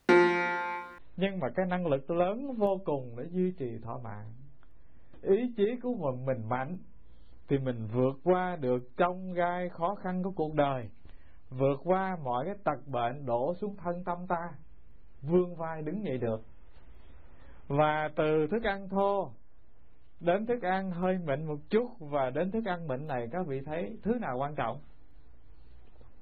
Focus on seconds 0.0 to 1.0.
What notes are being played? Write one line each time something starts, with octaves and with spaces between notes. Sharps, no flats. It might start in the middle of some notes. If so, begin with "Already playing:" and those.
F3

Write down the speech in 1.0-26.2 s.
Nhưng mà cái năng lực lớn vô cùng để duy trì thọ mạng. Ý chí của mình mình mạnh, thì mình vượt qua được trong gai khó khăn của cuộc đời. Vượt qua mọi cái tật bệnh đổ xuống thân tâm ta. Vươn vai đứng dậy được. Và từ thức ăn thô, đến thức ăn hơi mịn một chút, và đến thức ăn mịn này, các vị thấy thứ nào quan trọng?